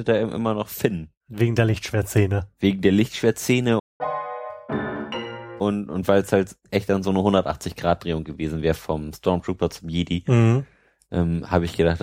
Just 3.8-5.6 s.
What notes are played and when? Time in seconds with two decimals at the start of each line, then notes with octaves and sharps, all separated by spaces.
4.00 B4 D5 D#5 F#5 G#5 C6
4.69 F#1 D2 B2 D3 G#3 A6
5.12 A#2 A#4 C5 B6 F7